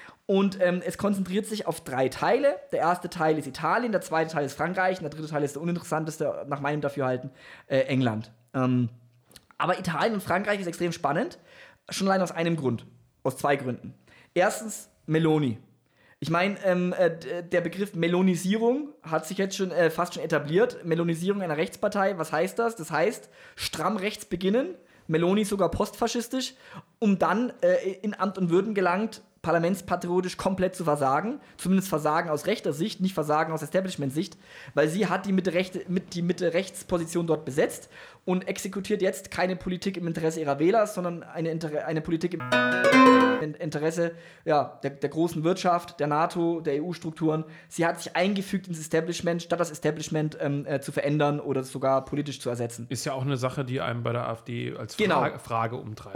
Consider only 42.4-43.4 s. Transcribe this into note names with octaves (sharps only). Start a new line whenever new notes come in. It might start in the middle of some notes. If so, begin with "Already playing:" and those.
Already playing: B2
B3 D#5
F#3
C#5
C4 C5
B4
A2
B4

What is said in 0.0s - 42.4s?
und ähm, es konzentriert sich auf drei Teile. Der erste Teil ist Italien, der zweite Teil ist Frankreich und der dritte Teil ist der uninteressanteste, nach meinem Dafürhalten, äh, England. Ähm, aber Italien und Frankreich ist extrem spannend, schon allein aus einem Grund, aus zwei Gründen. Erstens Meloni. Ich meine, ähm, äh, der Begriff Melonisierung hat sich jetzt schon äh, fast schon etabliert. Melonisierung einer Rechtspartei, was heißt das? Das heißt, stramm rechts beginnen, Meloni sogar postfaschistisch, um dann äh, in Amt und Würden gelangt, parlamentspatriotisch komplett zu versagen. Zumindest Versagen aus rechter Sicht, nicht Versagen aus Establishment-Sicht, weil sie hat die Mitte-Rechte, mit, die Mitte-Rechtsposition dort besetzt und exekutiert jetzt keine Politik im Interesse ihrer Wähler, sondern eine, Inter eine Politik im